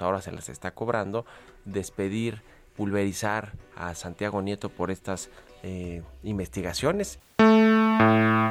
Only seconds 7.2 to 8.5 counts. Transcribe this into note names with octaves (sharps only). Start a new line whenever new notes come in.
A3
A2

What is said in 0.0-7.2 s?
ahora se las está cobrando, despedir, pulverizar a Santiago Nieto por estas eh, investigaciones.